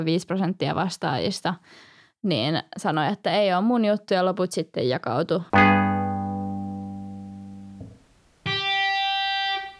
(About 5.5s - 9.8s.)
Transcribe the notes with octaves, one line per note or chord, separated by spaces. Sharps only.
G2 B3 G#4
G4